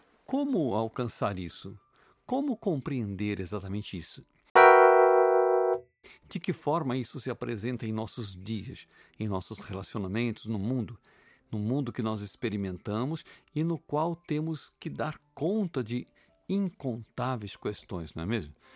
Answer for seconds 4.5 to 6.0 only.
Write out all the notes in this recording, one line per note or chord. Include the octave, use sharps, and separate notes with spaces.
F#4 A#4 B4 E5 G5